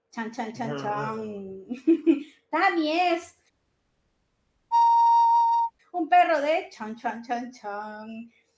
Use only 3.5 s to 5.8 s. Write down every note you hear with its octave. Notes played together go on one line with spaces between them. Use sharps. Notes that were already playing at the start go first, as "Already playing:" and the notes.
A#5